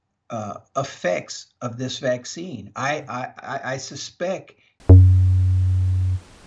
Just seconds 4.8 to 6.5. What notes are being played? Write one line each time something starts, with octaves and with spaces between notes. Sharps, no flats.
F#2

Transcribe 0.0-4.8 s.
uh, effects of this vaccine. I I, I, suspect,